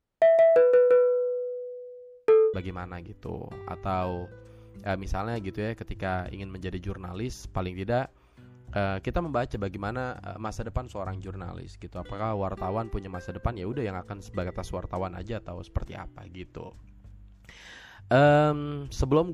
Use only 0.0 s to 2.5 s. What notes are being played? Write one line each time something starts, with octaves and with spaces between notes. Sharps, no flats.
E5
E5
B4
B4
B4
A4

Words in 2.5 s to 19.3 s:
bagaimana gitu. Atau uh, misalnya gitu ya ketika ingin menjadi jurnalis paling tidak uh, kita membaca bagaimana masa depan seorang jurnalis gitu. Apakah wartawan punya masa depan? Ya udah yang akan sebatas wartawan aja atau seperti apa gitu Um, sebelum